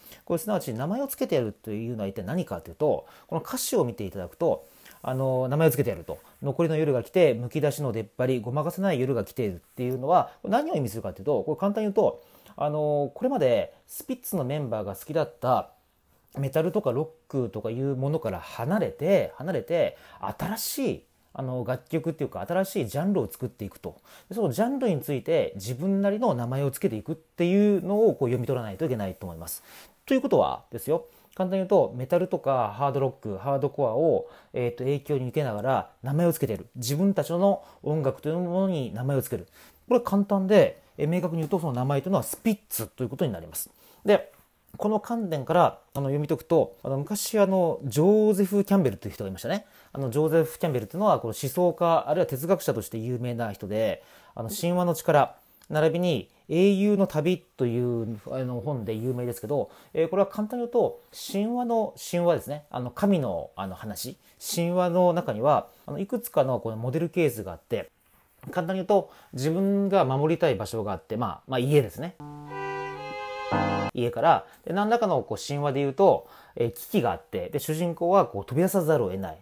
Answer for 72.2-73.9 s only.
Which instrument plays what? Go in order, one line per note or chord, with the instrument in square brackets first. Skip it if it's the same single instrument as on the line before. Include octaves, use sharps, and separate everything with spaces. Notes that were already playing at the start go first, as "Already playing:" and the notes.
Already playing: [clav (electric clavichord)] D3
[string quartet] G4 B4
G#4 C5
[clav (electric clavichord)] G2 D#3 B3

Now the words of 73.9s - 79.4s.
家から、で何らかのこう神話で言うと、えー、危機があって、で、主人公はこう飛び出さざるを得ない。